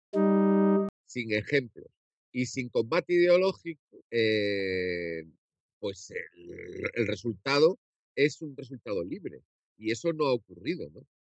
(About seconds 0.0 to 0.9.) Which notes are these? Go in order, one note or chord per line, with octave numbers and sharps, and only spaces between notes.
G3 D#4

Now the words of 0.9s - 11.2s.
sin ejemplos y sin combate ideológico, eh, pues el, el, resultado es un resultado libre. Y eso no ha ocurrido, ¿no?